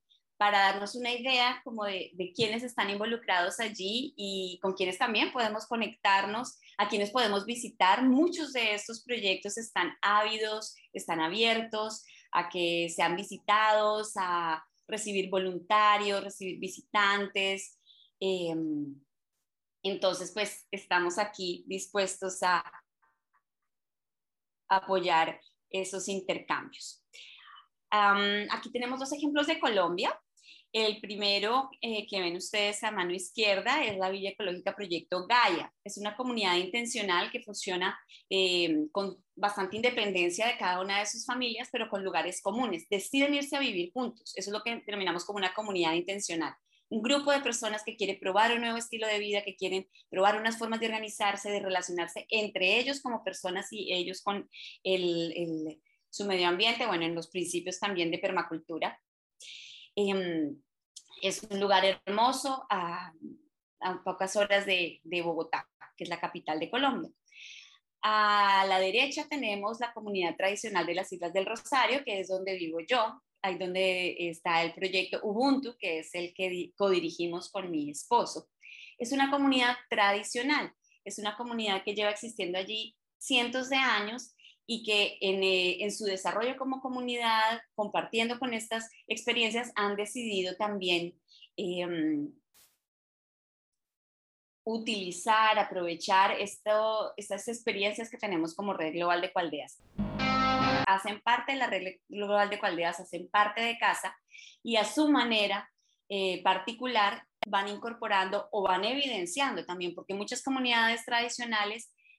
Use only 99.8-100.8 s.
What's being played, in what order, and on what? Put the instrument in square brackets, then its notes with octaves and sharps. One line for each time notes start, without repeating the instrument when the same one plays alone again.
[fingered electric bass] G1 G#3
[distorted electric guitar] C4
C#3 C4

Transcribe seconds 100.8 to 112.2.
Hacen parte de la Red Global de Cualdeas, hacen parte de casa y a su manera eh, particular van incorporando o van evidenciando también, porque muchas comunidades tradicionales,